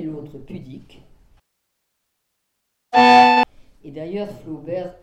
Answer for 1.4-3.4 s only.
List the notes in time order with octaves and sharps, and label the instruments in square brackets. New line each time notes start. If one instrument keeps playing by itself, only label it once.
[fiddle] B3 A5 [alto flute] F#5